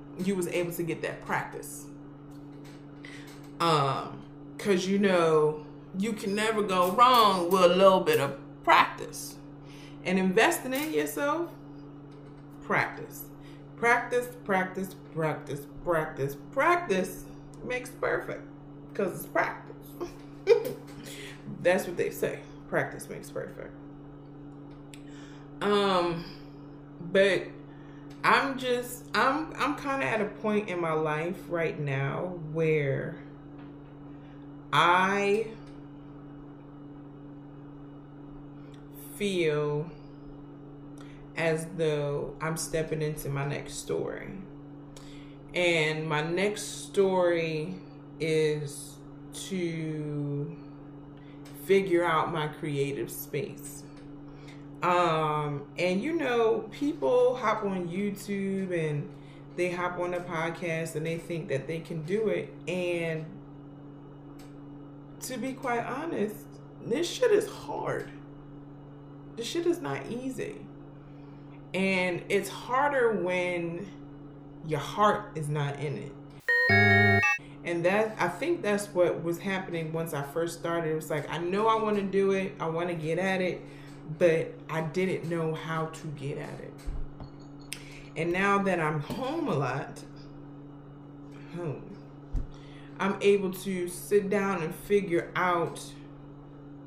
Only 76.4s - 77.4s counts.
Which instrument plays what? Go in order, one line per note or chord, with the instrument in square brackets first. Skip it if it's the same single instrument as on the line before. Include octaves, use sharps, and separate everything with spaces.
[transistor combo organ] B4 [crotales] A#6
[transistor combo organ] G#2 G4 F5 [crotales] G#6 C#7
[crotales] A#6
[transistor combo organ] G#5 D6 [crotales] E7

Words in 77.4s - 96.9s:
and that I think that's what was happening once I first started. It was like I know I want to do it, I want to get at it, but I didn't know how to get at it. And now that I'm home a lot, home, I'm able to sit down and figure out